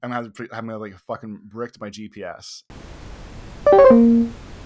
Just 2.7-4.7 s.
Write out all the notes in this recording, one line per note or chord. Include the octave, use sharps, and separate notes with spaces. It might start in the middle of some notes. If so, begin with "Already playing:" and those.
D5
G4
C#5
C5
A#3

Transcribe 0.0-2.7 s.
I'm going to have to like fucking bricked my GPS.